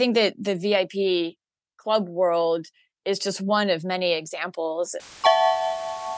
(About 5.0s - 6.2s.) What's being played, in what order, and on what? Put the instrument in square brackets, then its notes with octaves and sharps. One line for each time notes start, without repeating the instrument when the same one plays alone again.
[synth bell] E5 F#5 A5 C#6